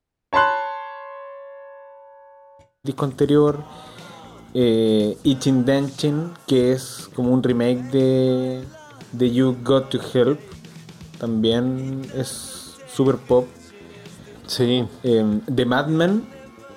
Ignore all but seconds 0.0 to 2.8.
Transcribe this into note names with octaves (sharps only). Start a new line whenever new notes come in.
C#5 A5 B5 C6 F#6